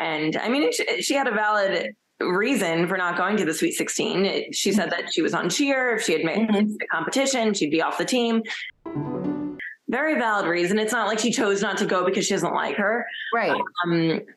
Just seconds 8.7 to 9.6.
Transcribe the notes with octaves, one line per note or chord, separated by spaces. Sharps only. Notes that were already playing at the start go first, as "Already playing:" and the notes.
E4
D3
B3
F#3
D4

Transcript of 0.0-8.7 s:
And I mean, she, she had a valid reason for not going to the Sweet 16. It- she said that she was on cheer. If she had made the competition, she'd be off the team.